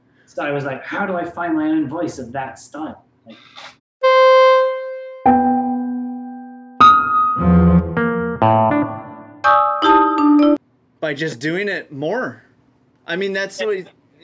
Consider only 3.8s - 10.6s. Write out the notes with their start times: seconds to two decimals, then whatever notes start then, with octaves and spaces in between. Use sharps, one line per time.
4.03 C5
5.26 B3 G5
6.81 D#6 F6
7.39 E2 F3
7.97 A#3
8.42 A2
8.71 D4
9.44 D5 G#5 C#6 D#6 E6 G6
9.82 D#4 E4 G4 A5 D#6
10.18 D4
10.39 E4 D5